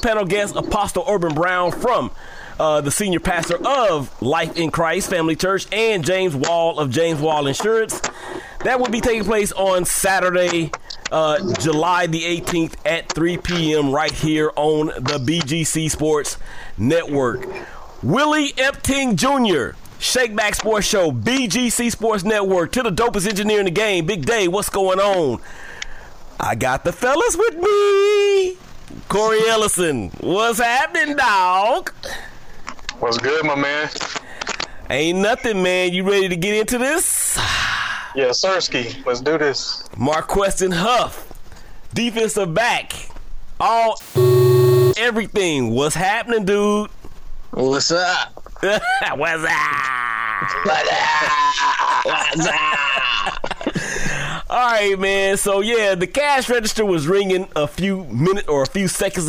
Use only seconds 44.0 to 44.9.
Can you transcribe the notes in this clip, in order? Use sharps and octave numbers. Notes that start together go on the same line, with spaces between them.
A2 C3 F#4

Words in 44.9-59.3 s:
everything. What's happening, dude? What's up? What's up? What's up? All right, man. So yeah, the cash register was ringing a few minutes or a few seconds